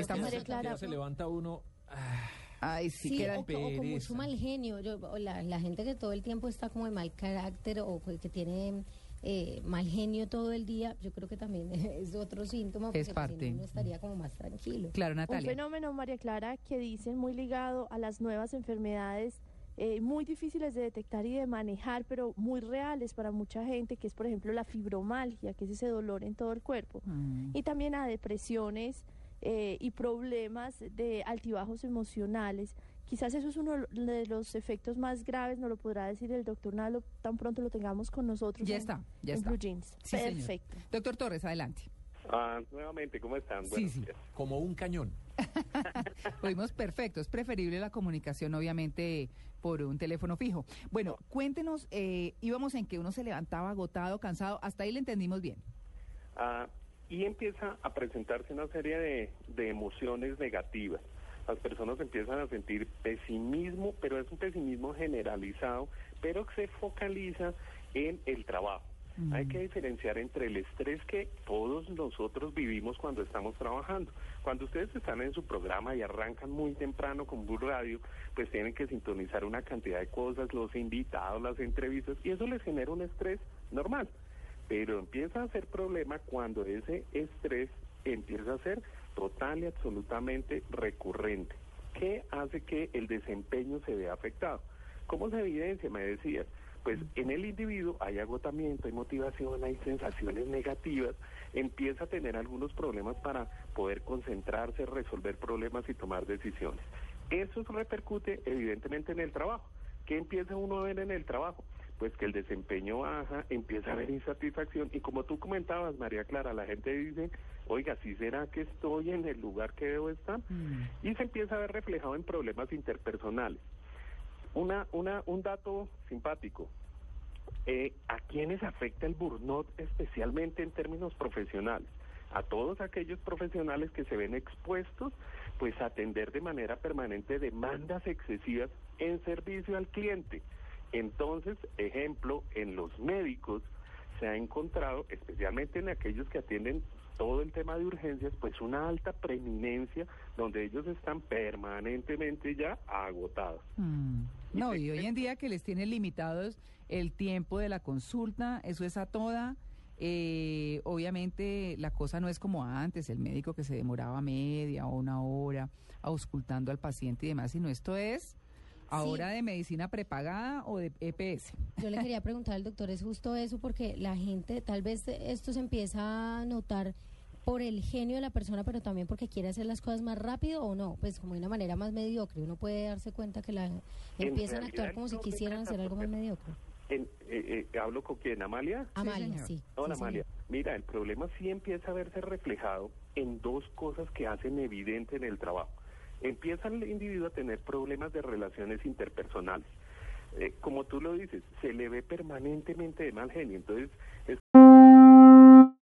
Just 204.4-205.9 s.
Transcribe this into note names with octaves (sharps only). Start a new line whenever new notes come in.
C4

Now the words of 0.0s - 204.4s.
estamos... Clara, se levanta uno. Ay, sí, Sí, que era- o, o con mucho mal genio. Yo, o la, la gente que todo el tiempo está como de mal carácter o que tiene eh, mal genio todo el día, yo creo que también es otro síntoma. porque, pues, parte. si no, uno estaría como más tranquilo. Claro, Un Natalia. fenómeno, María Clara, que dicen muy ligado a las nuevas enfermedades eh, muy difíciles de detectar y de manejar, pero muy reales para mucha gente, que es, por ejemplo, la fibromalgia, que es ese dolor en todo el cuerpo. Mm. Y también a depresiones eh, y problemas de altibajos emocionales. Quizás eso es uno de los efectos más graves, nos lo podrá decir el doctor Nalo tan pronto lo tengamos con nosotros. Ya en- está, ya en está. Blue Jeans. Sí, señor. Perfecto. Doctor Torres, adelante. Ah, nuevamente, ¿cómo están? Sí, Buenos sí. como un cañón. Oímos perfecto. Es preferible la comunicación, obviamente, por un teléfono fijo. Bueno, cuéntenos, eh, íbamos en que uno se levantaba agotado, cansado. Hasta ahí le entendimos bien. Ah, y empieza a presentarse una serie de, de emociones negativas. Las personas empiezan a sentir pesimismo, pero es un pesimismo generalizado, pero que se focaliza en el trabajo. Hay que diferenciar entre el estrés que todos nosotros vivimos cuando estamos trabajando. Cuando ustedes están en su programa y arrancan muy temprano con Bull Radio, pues tienen que sintonizar una cantidad de cosas, los invitados, las entrevistas, y eso les genera un estrés normal. Pero empieza a ser problema cuando ese estrés empieza a ser total y absolutamente recurrente. ¿Qué hace que el desempeño se vea afectado? ¿Cómo se evidencia? Me decías. Pues en el individuo hay agotamiento, hay motivación, hay sensaciones negativas, empieza a tener algunos problemas para poder concentrarse, resolver problemas y tomar decisiones. Eso repercute evidentemente en el trabajo. ¿Qué empieza uno a ver en el trabajo? Pues que el desempeño baja, empieza a haber insatisfacción y como tú comentabas, María Clara, la gente dice, oiga, ¿sí será que estoy en el lugar que debo estar? Y se empieza a ver reflejado en problemas interpersonales. Una, una, un dato simpático. Eh, ¿A quiénes afecta el burnout especialmente en términos profesionales? A todos aquellos profesionales que se ven expuestos pues a atender de manera permanente demandas excesivas en servicio al cliente. Entonces, ejemplo, en los médicos se ha encontrado, especialmente en aquellos que atienden todo el tema de urgencias, pues una alta preeminencia donde ellos están permanentemente ya agotados. Mm. No, y hoy en día que les tienen limitados el tiempo de la consulta, eso es a toda. Eh, obviamente la cosa no es como antes, el médico que se demoraba media o una hora auscultando al paciente y demás, sino esto es ahora de medicina prepagada o de EPS. Yo le quería preguntar al doctor, es justo eso, porque la gente, tal vez esto se empieza a notar por el genio de la persona, pero también porque quiere hacer las cosas más rápido o no, pues como de una manera más mediocre. Uno puede darse cuenta que la empiezan a actuar como si quisieran hacer algo más mediocre. En- eh, eh, ¿Hablo con quién? ¿Amalia? Amalia, sí. Hola, sí, Amalia. señor. Mira, el problema sí empieza a verse reflejado en dos cosas que hacen evidente en el trabajo. Empieza el individuo a tener problemas de relaciones interpersonales. Eh, como tú lo dices, se le ve permanentemente de mal genio. Entonces, es